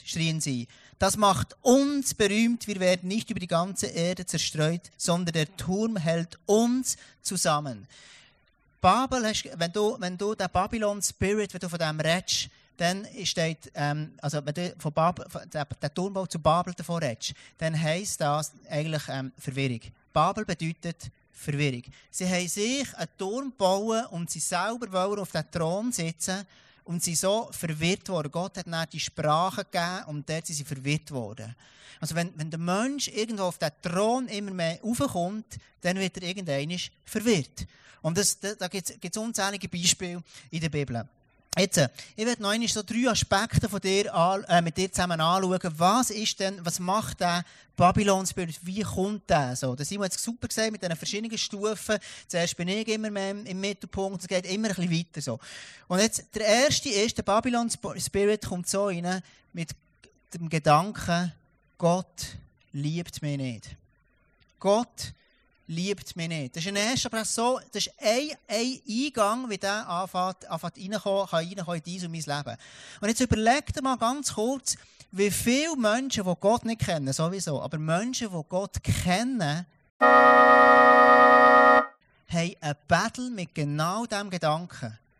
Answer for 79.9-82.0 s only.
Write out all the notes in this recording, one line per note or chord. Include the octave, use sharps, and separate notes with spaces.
B3 C#4 D#5